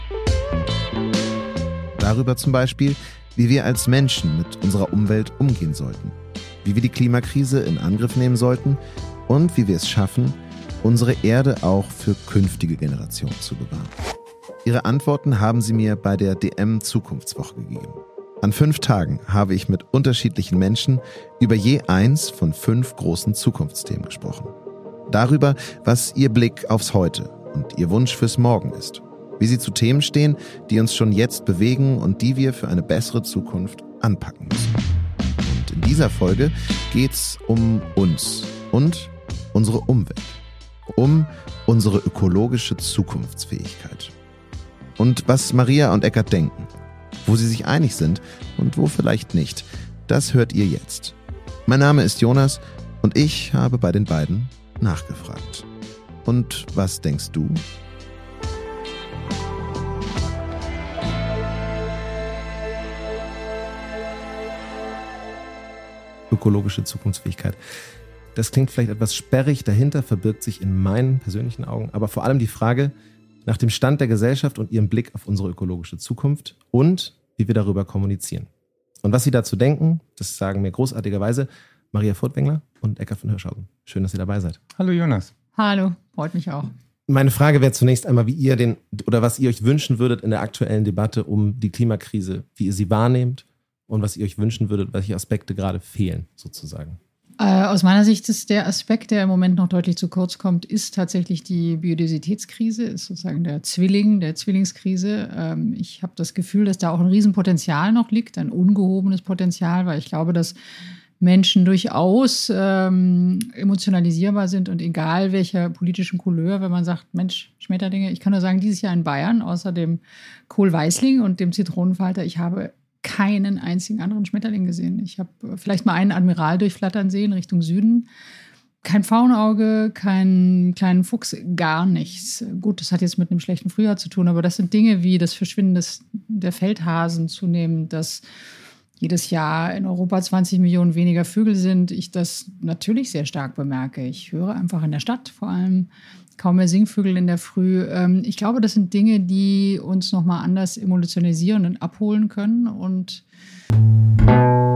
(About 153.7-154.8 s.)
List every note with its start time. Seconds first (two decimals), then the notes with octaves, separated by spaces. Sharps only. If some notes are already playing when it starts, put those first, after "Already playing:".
Already playing: A2
154.19 A2
154.28 B2